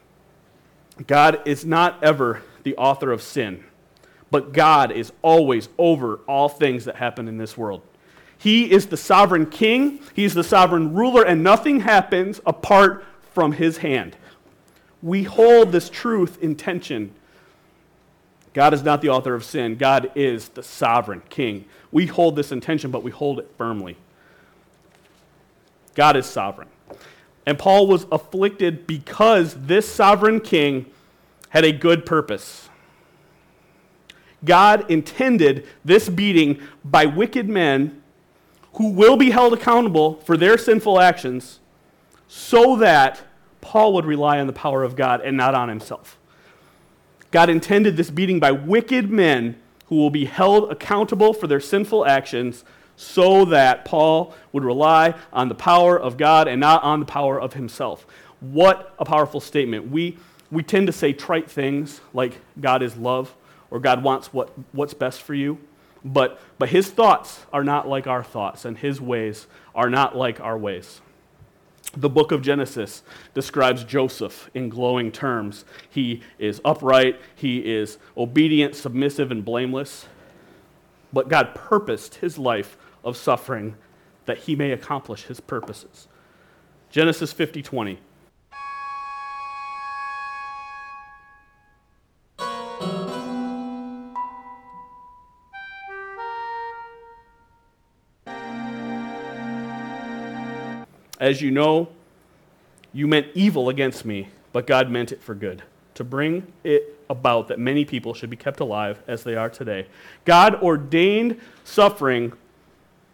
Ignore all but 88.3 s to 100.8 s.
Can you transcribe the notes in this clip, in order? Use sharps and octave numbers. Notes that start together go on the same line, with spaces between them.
G#5 C#6
A#3 B4 C#5
A1 F#3 C#5
B3 C4 B4
B5
G5
G4
A#4
C3 A#3 D4 G5 A#6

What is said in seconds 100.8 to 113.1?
As you know, you meant evil against me, but God meant it for good, to bring it about that many people should be kept alive as they are today. God ordained suffering